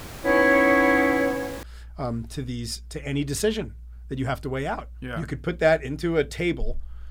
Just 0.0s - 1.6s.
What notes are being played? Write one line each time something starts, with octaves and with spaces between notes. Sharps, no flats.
B3 C#4 D#4 E4 C#5